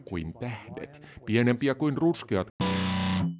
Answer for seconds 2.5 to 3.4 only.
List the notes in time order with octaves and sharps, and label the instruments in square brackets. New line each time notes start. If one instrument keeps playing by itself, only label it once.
[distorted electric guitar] F#2 B4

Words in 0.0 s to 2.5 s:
kuin tähdet, pienempiä kuin ruskeat